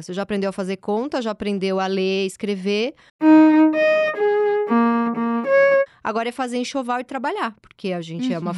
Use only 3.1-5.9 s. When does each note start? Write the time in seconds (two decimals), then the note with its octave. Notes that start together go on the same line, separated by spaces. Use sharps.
3.23 D#4
3.76 D#5
4.17 G#4
4.68 A#3
5.16 A#3
5.47 C#5